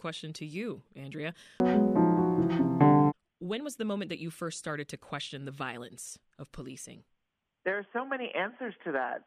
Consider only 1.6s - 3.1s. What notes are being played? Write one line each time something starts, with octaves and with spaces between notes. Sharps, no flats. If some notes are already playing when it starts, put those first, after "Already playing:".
Already playing: F#3 B3
G#3
F3 D#4
F#4
E3
C3
D3 G3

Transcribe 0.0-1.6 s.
question to you, Andrea.